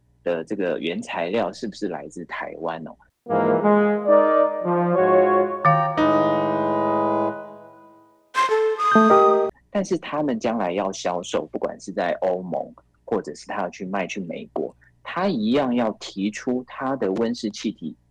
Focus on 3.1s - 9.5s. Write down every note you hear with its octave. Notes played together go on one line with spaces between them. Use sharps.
G#2 E3 F3 A#3
G#3
D#4 A#4 D5
F3
G#2 F4 F#4 C#5
D#3 F5 G5 A#5
A2 G#3 D#4 B4
C6
A4
D#6
A3 G6
G4 A#4 D#5